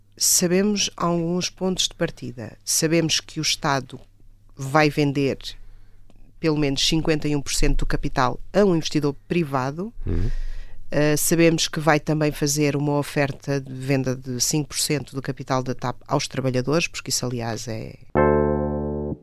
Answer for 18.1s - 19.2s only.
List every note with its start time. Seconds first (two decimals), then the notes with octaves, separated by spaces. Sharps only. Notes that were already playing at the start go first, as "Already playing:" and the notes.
18.15 D2 A4 C5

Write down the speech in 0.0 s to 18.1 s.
sabemos alguns pontos de partida. Sabemos que o Estado vai vender pelo menos 51% do capital a um investidor privado. Uhum. Uh, sabemos que vai também fazer uma oferta de venda de 5% do capital da TAP aos trabalhadores, porque isso, aliás, é,